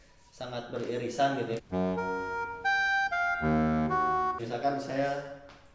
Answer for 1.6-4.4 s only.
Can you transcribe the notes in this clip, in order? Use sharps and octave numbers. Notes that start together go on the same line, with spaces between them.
F#2
A#4
G5
F5
D#2
F#4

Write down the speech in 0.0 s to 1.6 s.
sangat beririsan gitu ya.